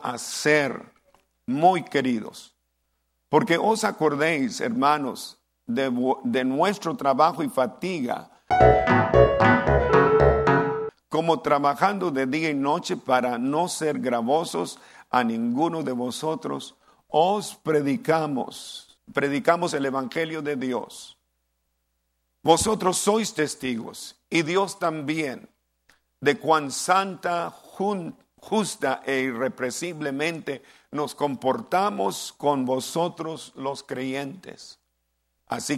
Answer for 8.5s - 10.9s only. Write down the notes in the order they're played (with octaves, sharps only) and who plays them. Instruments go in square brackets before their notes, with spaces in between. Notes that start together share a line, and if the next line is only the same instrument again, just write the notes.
[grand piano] F#5
[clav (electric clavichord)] B1 [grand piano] E5
[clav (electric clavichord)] A2 F#3 B3
[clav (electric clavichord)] B1 [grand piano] C#5
[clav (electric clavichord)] A2 F#3 B3
[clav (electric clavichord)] C#2 [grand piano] B4
[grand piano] B4
A4
[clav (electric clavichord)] C#3 F#3 [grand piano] B4
[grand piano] A4
[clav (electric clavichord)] C#2
C#3 F#3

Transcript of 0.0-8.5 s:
a ser muy queridos. Porque os acordéis, hermanos, de, nuestro trabajo y fatiga,